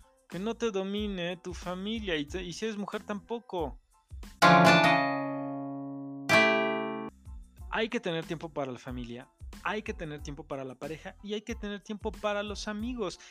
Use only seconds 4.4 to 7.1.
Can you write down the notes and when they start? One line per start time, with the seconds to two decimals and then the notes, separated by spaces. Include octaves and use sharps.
4.42 D3 E3 F3 G#3 C#4 D4
4.65 E3 D4 A5
4.84 C#3 D#5
6.29 A3 E4 G4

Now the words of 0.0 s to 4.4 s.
que no te domine tu familia. Y, y si eres mujer tampoco.